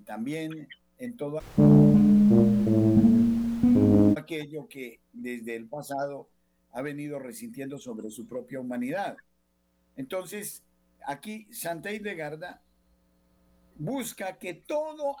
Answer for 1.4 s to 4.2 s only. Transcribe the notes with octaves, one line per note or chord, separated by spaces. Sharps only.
D3 G#3
G#3
A#2
A2
A3
A#3
B3
G#2 C4
D4